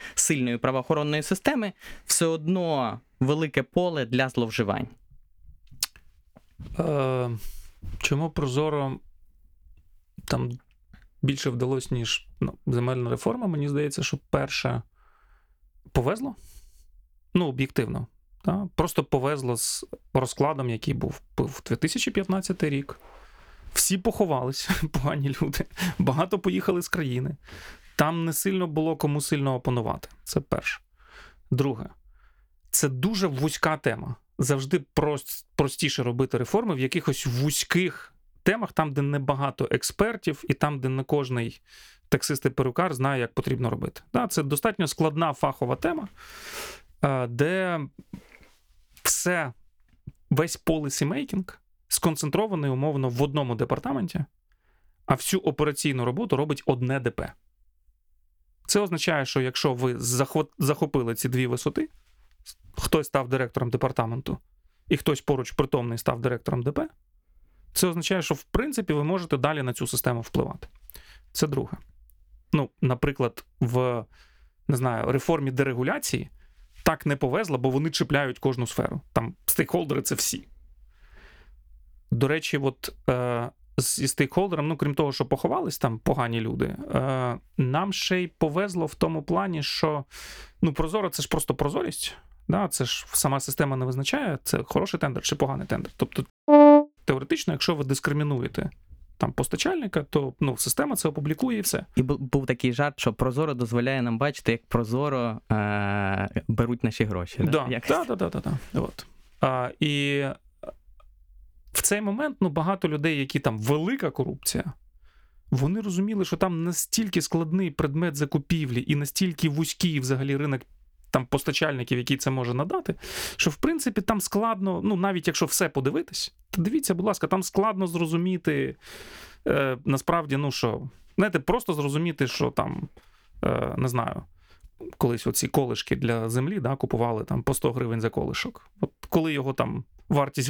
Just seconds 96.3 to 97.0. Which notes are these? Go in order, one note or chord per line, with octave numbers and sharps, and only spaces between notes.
D4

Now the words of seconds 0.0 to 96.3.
сильної правоохоронної системи, все одно велике поле для зловживань. Е, чому Прозоро там більше вдалося, ніж ну, земельна реформа? Мені здається, що перше повезло. Ну, об'єктивно. Та? Просто повезло з розкладом, який був в 2015 рік. Всі поховались, погані люди. Багато поїхали з країни. Там не сильно було кому сильно опанувати. Це перше. Друге, це дуже вузька тема. Завжди прост, простіше робити реформи в якихось вузьких темах, там, де небагато експертів, і там, де не кожний таксист і перукар знає, як потрібно робити. Да, це достатньо складна фахова тема, е, де все, весь policy-making сконцентрований умовно в одному департаменті, а всю операційну роботу робить одне ДП. Це означає, що якщо ви захопили ці дві висоти, хтось став директором департаменту, і хтось поруч притомний став директором ДП, це означає, що в принципі ви можете далі на цю систему впливати. Це друге. Ну, наприклад, в не знаю, реформі дерегуляції так не повезло, бо вони чіпляють кожну сферу. Там стейкхолдери це всі. До речі, от е, зі стейкхолдером, ну крім того, що поховались там погані люди, е, нам ще й повезло в тому плані, що ну, прозоро це ж просто прозорість. Да, Це ж сама система не визначає, це хороший тендер чи поганий тендер. Тобто,